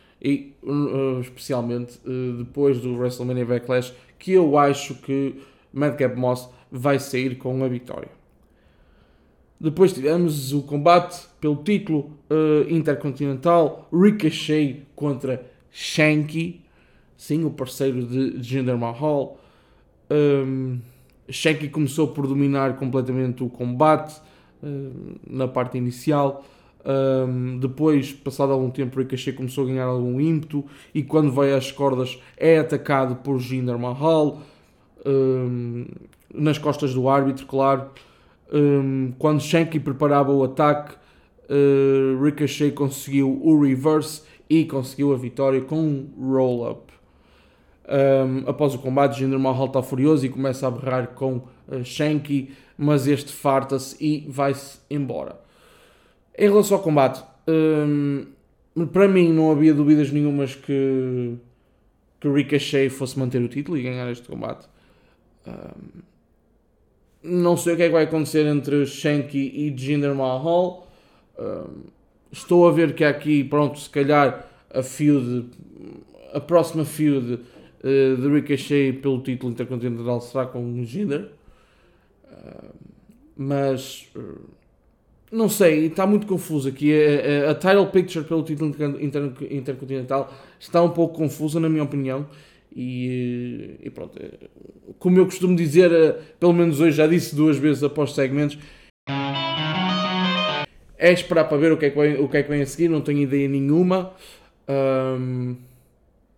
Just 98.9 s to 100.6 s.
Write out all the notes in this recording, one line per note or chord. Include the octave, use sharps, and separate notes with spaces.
C#3
E4
D#3
F#3
D#5
F#3
C5
D#5
D3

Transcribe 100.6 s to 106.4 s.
é esperar para ver o que é que vem, o que é que vem a seguir, não tenho ideia nenhuma. Um,